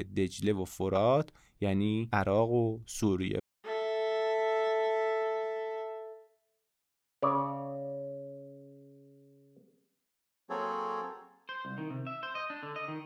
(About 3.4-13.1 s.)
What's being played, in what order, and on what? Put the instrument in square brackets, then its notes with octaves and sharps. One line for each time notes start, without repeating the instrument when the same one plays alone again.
[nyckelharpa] A4 E5
[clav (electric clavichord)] C#3 C#5 D5
[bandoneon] F#3 A#3 C4 G#4 A4 C#5
[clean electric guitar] C5
C2
D#3
C3
E5
C5
D#5
D4
D3
D#5
D#3